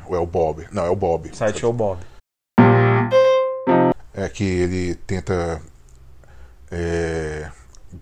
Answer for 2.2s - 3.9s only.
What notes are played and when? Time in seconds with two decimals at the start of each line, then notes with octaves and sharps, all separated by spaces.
2.58 A#1 A#2 G3
3.12 C5
3.67 C3 F3 D#4